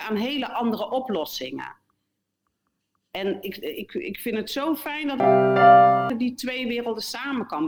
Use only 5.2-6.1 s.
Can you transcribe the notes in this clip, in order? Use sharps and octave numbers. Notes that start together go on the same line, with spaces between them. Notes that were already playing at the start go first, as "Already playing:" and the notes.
Already playing: C3 G3 D5 E5 F5 G5
D5 F5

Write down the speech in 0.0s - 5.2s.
aan hele andere oplossingen. En ik, ik, ik vind het zo fijn dat